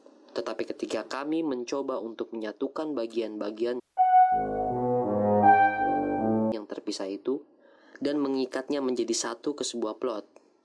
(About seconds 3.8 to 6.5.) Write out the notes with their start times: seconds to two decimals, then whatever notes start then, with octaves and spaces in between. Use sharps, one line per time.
3.98 F#5
4.33 G#1
4.70 B2
5.04 G#2
5.43 G5
5.79 G1
6.18 A2